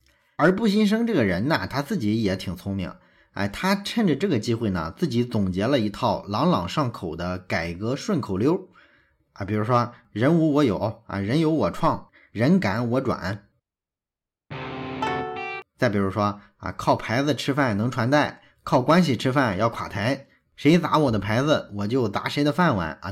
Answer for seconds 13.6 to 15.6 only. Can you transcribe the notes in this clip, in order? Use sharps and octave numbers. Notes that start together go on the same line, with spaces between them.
D2 C3
F#4 A4
G4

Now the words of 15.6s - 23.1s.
再比如说啊，靠牌子吃饭能传代，靠关系吃饭要垮台。谁砸我的牌子，我就砸谁的饭碗啊！